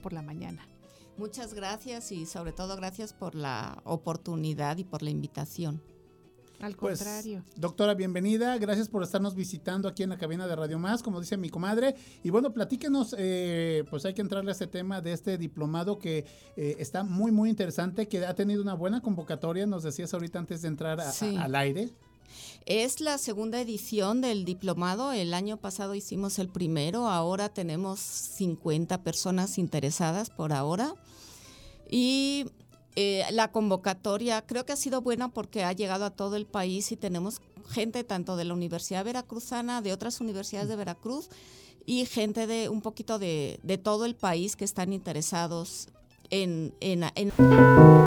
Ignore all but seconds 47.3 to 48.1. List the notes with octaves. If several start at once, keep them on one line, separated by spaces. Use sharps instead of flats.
C3 B4
A4
C3 B4
D#3 F#4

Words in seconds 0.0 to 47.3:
por la mañana. Muchas gracias y sobre todo gracias por la oportunidad y por la invitación. Al Pues, contrario. doctora, bienvenida. Gracias por estarnos visitando aquí en la cabina de Radio Más, como dice mi comadre. Y bueno, platíquenos, eh, pues hay que entrarle a este tema de este diplomado que eh, está muy, muy interesante, que ha tenido una buena convocatoria, nos decías ahorita antes de entrar a- Sí. a- al aire. Es la segunda edición del diplomado. El año pasado hicimos el primero. Ahora tenemos 50 personas interesadas por ahora. Y eh, la convocatoria creo que ha sido buena porque ha llegado a todo el país y tenemos gente tanto de la Universidad Veracruzana, de otras universidades de Veracruz y gente de un poquito de, de todo el país que están interesados en, en, en,